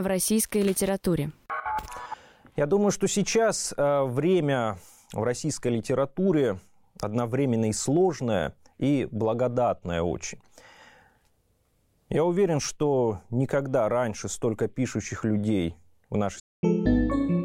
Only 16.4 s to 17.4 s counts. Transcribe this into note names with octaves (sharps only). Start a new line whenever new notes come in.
F3 G#3 A4
G#1 B3 D#4 A6
C#4 C#5 C#6
F3